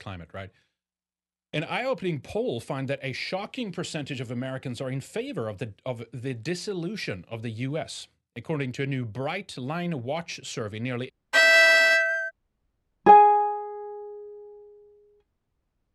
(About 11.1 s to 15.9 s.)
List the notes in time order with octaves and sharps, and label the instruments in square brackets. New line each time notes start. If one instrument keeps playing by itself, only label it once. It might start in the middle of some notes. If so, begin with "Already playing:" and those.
[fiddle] E5 [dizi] G6
[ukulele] G#4 G#5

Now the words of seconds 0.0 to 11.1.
climate, right? An eye-opening poll find that a shocking percentage of Americans are in favor of the of the dissolution of the U.S. According to a new Bright Line Watch survey, nearly